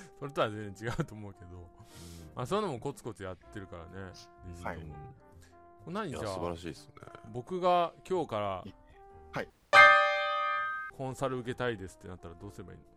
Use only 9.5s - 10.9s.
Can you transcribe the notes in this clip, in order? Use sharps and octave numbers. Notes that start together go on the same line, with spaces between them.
D5 G5 D#6 G6 C7